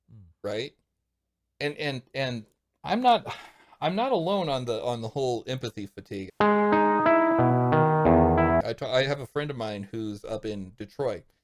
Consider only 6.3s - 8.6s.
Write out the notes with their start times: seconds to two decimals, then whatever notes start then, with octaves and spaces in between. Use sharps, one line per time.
6.40 G#3
6.72 D#4
7.06 E4
7.39 B2
7.72 D#3
8.05 E2
8.38 E4